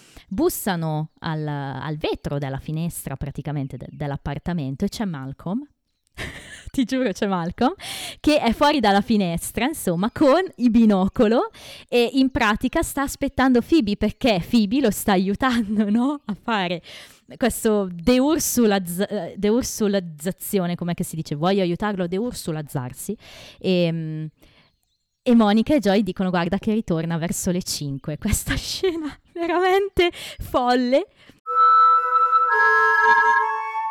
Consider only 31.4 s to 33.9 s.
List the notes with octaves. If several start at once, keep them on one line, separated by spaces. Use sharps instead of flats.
B4 E6
A4 A#5 C6 G#6
A5 C#6